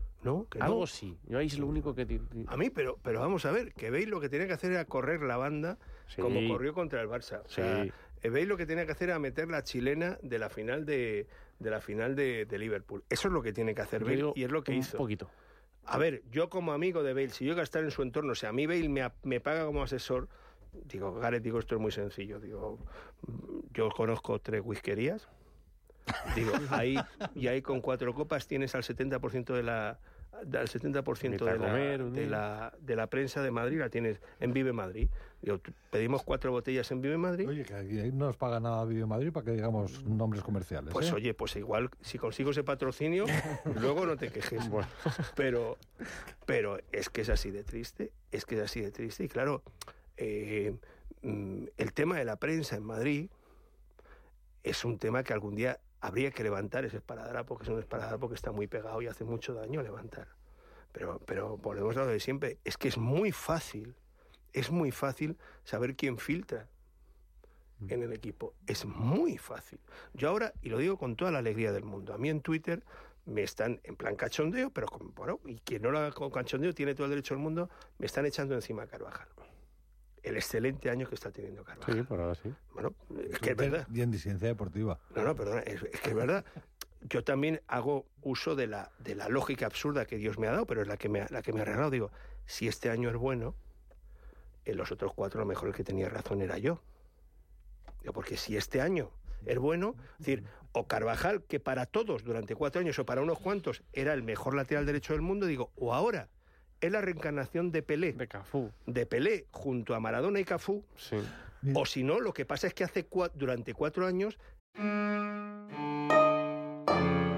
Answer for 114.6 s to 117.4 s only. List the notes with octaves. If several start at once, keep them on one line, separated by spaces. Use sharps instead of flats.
G#3
D3
D#5
F2 C#3 D5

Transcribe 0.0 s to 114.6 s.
no, que no. Algo sí. Yo ahí es lo único que... A mí, pero, pero vamos a ver, que Bale lo que tenía que hacer era correr la banda Sí. como corrió contra el Barça. O sea, Sí. Eh, Bale lo que tenía que hacer era meter la chilena de la final de, de la final de, de Liverpool. Eso es lo que tiene que hacer Bale y es lo que un hizo. poquito. A ver, yo como amigo de Bale, si yo estar en su entorno, o sea, a mí Bale me, me paga como asesor, digo, Gareth, digo, esto es muy sencillo. Digo, mm, yo conozco tres whiskerías. Digo, ahí, y ahí con cuatro copas tienes al 70% de la al 70% Invita a de la, comer de, la, de la prensa de Madrid la tienes en Vive Madrid. Pedimos cuatro botellas en Vive Madrid. Oye, que aquí no nos paga nada Vive Madrid para que digamos nombres comerciales. Pues ¿eh? oye, pues igual si consigo ese patrocinio, luego no te quejes. Pero, pero es que es así de triste, es que es así de triste. Y claro, eh, mm, el tema de la prensa en Madrid es un tema que algún día habría que levantar ese esparadrapo, que es un esparadrapo que está muy pegado y hace mucho daño levantar. Pero, pero volvemos lo de siempre, es que es muy fácil, es muy fácil saber quién filtra en el equipo. Es muy fácil. Yo ahora, y lo digo con toda la alegría del mundo, a mí en Twitter me están en plan cachondeo, pero con, y quien no lo haga con cachondeo tiene todo el derecho del mundo, me están echando encima a Carvajal. El excelente año que está teniendo Carvajal. Sí, por ahora sí. Bueno, es que es verdad. Y en disidencia deportiva. No, no, perdona, es, es que es verdad. Yo también hago uso de la, de la lógica absurda que Dios me ha dado, pero es la que me ha, la que me ha regalado. Digo, si este año es bueno, en los otros cuatro lo mejor el que tenía razón era yo. Digo, porque si este año es bueno, es decir, o Carvajal, que para todos durante cuatro años o para unos cuantos era el mejor lateral derecho del mundo, digo, o ahora es la reencarnación de Pelé, De Cafú. de Pelé junto a Maradona y Cafú, Sí. o si no, lo que pasa es que hace cua- durante cuatro años